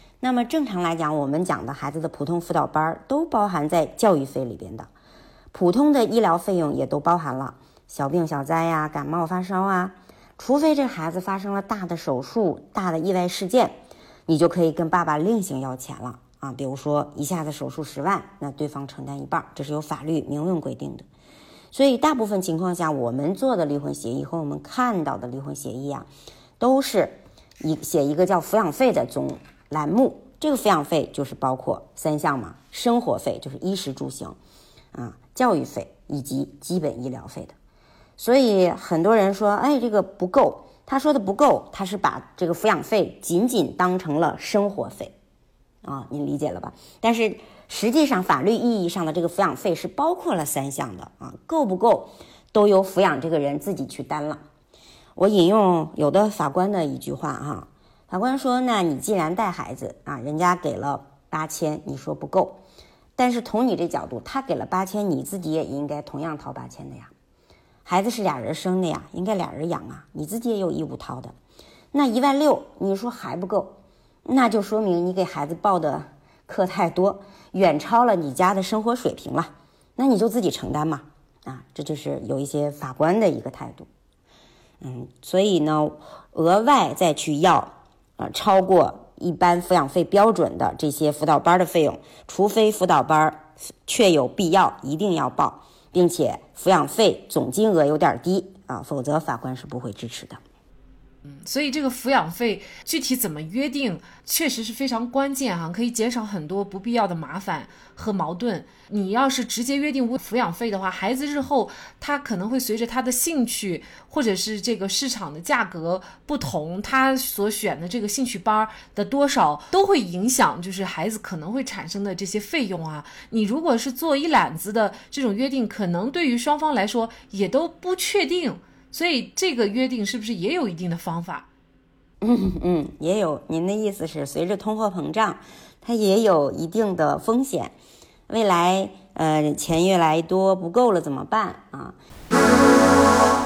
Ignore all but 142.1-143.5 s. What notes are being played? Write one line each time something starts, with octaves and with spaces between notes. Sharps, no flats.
F2 A3 B3 C#4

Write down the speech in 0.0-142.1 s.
那么正常来讲，我们讲的孩子的普通辅导班都包含在教育费里边的，普通的医疗费用也都包含了，小病小灾呀，感冒发烧啊，除非这孩子发生了大的手术、大的意外事件，你就可以跟爸爸另行要钱了啊，比如说一下子手术十万，那对方承担一半，这是有法律明文规定的。所以大部分情况下，我们做的离婚协议和我们看到的离婚协议啊。都是一写一个叫抚养费的总栏目，这个抚养费就是包括三项嘛，生活费就是衣食住行，啊，教育费以及基本医疗费的。所以很多人说，哎，这个不够。他说的不够，他是把这个抚养费仅仅当成了生活费，啊，您理解了吧？但是实际上法律意义上的这个抚养费是包括了三项的啊，够不够都由抚养这个人自己去担了。我引用有的法官的一句话哈，法官说：“那你既然带孩子啊，人家给了八千，你说不够，但是从你这角度，他给了八千，你自己也应该同样掏八千的呀。孩子是俩人生的呀，应该俩人养啊，你自己也有义务掏的。那一万六，你说还不够，那就说明你给孩子报的课太多，远超了你家的生活水平了，那你就自己承担嘛。啊，这就是有一些法官的一个态度。”嗯，所以呢，额外再去要，呃，超过一般抚养费标准的这些辅导班的费用，除非辅导班确有必要，一定要报，并且抚养费总金额有点低啊，否则法官是不会支持的。嗯，所以这个抚养费具体怎么约定，确实是非常关键哈，可以减少很多不必要的麻烦和矛盾。你要是直接约定抚养费的话，孩子日后他可能会随着他的兴趣或者是这个市场的价格不同，他所选的这个兴趣班的多少都会影响，就是孩子可能会产生的这些费用啊。你如果是做一揽子的这种约定，可能对于双方来说也都不确定。所以这个约定是不是也有一定的方法？嗯嗯，也有。您的意思是，随着通货膨胀，它也有一定的风险。未来呃钱越来越多不够了怎么办啊？